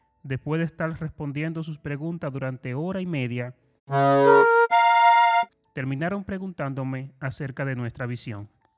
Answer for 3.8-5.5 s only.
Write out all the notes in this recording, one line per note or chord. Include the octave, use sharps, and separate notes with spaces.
C#3
A#4
F5 A#5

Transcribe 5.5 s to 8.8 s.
terminaron preguntándome acerca de nuestra visión.